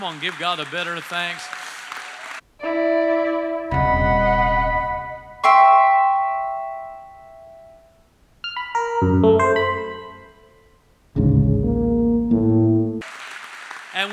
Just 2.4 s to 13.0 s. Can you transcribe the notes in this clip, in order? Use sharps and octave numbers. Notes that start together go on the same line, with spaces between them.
E4 D5
D#1 C3 D#5 F#5 B5
E5 G5 C6 C#6
F6
B5
A#4
F#2
A3
C5
B5
A1 D2 G#2 C#3
A#3
A2 A#3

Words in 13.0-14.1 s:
And